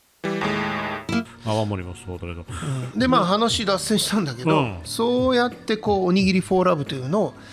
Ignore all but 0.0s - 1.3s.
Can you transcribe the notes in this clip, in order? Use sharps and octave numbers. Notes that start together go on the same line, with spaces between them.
E3 G3
D#2 A2 G#3
A#3 E4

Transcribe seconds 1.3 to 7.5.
泡盛もそうだけど、でまあ話脱線したんだけど、うん。そうやってこうおにぎりフォーラブというのを